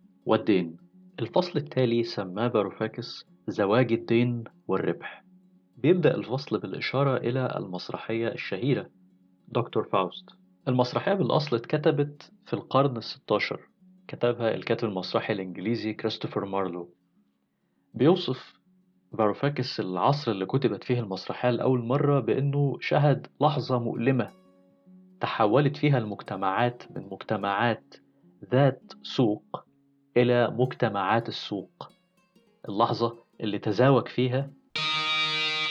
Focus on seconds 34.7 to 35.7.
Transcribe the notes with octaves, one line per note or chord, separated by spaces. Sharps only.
A#4 D#5